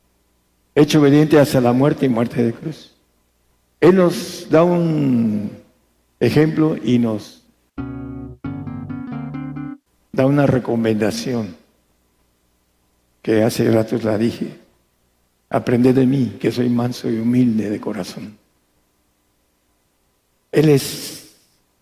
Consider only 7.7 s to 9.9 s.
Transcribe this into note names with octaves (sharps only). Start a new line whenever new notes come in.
C#2 B2 B3 C#4
A1 G2 D3 B3 C#4
A#3 C4
B3 C#4
B3
D2 D3 A#3 C4
C4 D4
C4 D4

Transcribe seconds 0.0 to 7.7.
hecho obediente hasta la muerte y muerte de cruz. Él nos da un ejemplo y nos